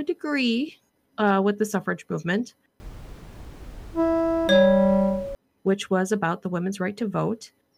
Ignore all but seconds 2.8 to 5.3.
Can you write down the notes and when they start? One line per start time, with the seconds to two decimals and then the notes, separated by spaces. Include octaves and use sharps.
3.95 E4
4.49 G3 C#5